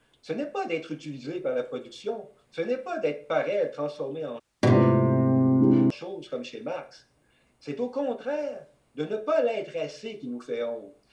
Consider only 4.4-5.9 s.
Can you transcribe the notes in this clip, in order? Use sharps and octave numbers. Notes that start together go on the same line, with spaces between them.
B2
G#2 C3 E3 A3 C4 F4
E3 G#3 D4